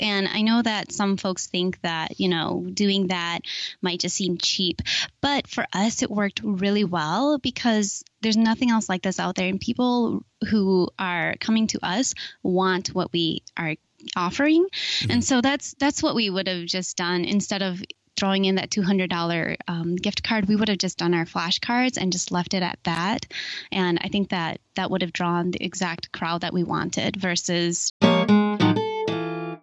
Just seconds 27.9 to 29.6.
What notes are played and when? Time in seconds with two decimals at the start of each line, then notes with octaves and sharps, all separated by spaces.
28.02 F3 G#3 A#3 G4 C#5
28.28 G#3
28.60 A2 D#3 F3 F#3 G4
28.76 A4
29.08 E3 F4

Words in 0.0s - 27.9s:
And I know that some folks think that, you know, doing that might just seem cheap. But for us, it worked really well because there's nothing else like this out there. And people who are coming to us want what we are offering. Mm-hmm. And so that's that's what we would have just done. Instead of throwing in that $200 um, gift card we would have just done our flashcards and just left it at that. And i think that that would have drawn the exact crowd that we wanted versus